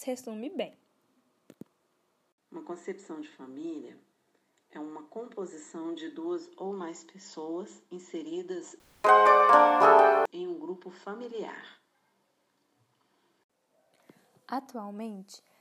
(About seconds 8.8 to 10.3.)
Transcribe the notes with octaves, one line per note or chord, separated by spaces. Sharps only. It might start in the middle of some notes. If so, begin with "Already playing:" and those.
G#3 C5 F#5
D5 D6
A#3 D4
G3 A3 G#4 A4
G5